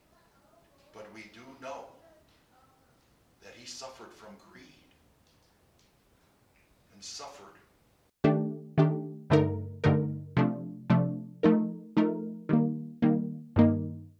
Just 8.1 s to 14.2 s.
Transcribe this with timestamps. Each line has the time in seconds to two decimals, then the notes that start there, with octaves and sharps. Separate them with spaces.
8.24 D#3 A3 D4 G4
8.78 D#3 A3 D4 G4
9.30 G2 D3 A3 D#4 A#4
9.84 G2 D3 A3 D#4 A#4
10.37 C3 F3 A3 D4
10.90 C3 F3 A3 D4
11.43 F3 A3 D#4 A#4
11.97 F3 A3 D#4 A#4
12.49 D#3 G3 A#3
13.02 D#3 G3 A#3
13.56 G2 D#3 A#3 D#4